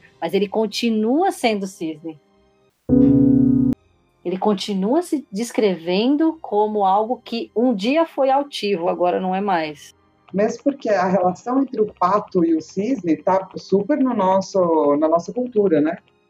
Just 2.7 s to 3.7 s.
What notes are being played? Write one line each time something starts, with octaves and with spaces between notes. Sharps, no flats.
C#2 B3
B2